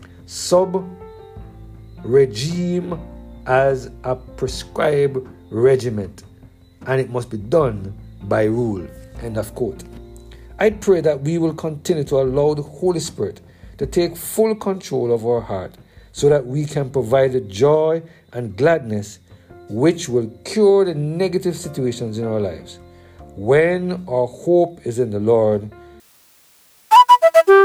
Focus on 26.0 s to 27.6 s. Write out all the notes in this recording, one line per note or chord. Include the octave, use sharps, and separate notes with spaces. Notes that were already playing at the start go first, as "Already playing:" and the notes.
A5
B5
B5
E5
E5
G4